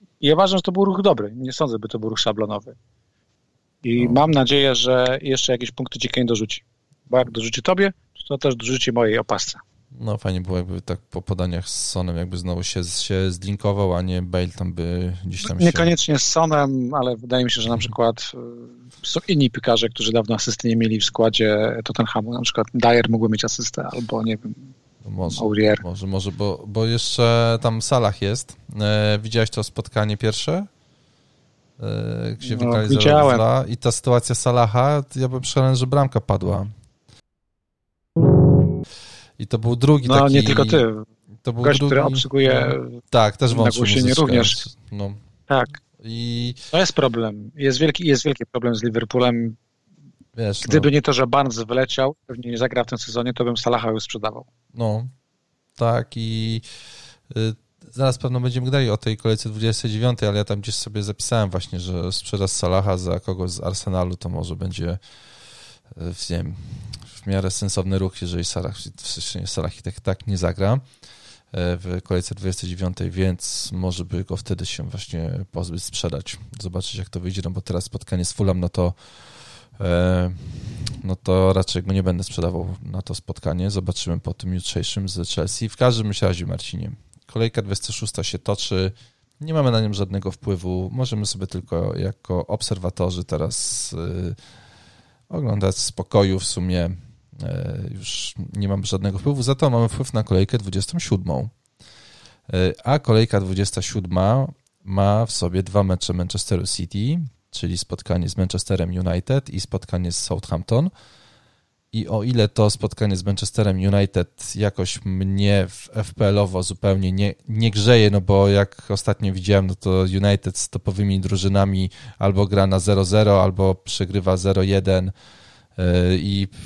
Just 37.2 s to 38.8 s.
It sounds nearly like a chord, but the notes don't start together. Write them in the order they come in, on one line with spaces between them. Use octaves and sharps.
E3 A#2 C#3 F#3 F#2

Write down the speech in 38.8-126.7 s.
I to był drugi no, taki... nie tylko ty. To był Gość, drugi... który obsługuje no, tak, też nagłośnienie również. No. Tak. I... To jest problem. Jest wielki, jest wielki problem z Liverpoolem. Wiesz, Gdyby no. nie to, że Barnes wyleciał, pewnie nie zagra w tym sezonie, to bym Salaha już sprzedawał. No, tak i y, zaraz pewno będziemy gadali o tej kolejce 29, ale ja tam gdzieś sobie zapisałem właśnie, że sprzedaż Salaha za kogoś z Arsenalu to może będzie y, nie wiem, w miarę sensowny ruch, jeżeli Salah, Salah tak, tak nie zagra y, w kolejce 29, więc może by go wtedy się właśnie pozbyć, sprzedać. Zobaczyć jak to wyjdzie, no bo teraz spotkanie z Fulham, no to E, no to raczej go nie będę sprzedawał na to spotkanie. Zobaczymy po tym jutrzejszym z Chelsea. W każdym razie, Marcinie, kolejka 26 się toczy. Nie mamy na nią żadnego wpływu. Możemy sobie tylko jako obserwatorzy teraz y, oglądać z spokoju w sumie. Y, już nie mamy żadnego wpływu. Za to mamy wpływ na kolejkę 27. Y, a kolejka 27 ma w sobie dwa mecze Manchesteru City czyli spotkanie z Manchesterem United i spotkanie z Southampton. I o ile to spotkanie z Manchesterem United jakoś mnie w FPL-owo zupełnie nie, nie grzeje, no bo jak ostatnio widziałem, no to United z topowymi drużynami albo gra na 0-0, albo przegrywa 0-1 i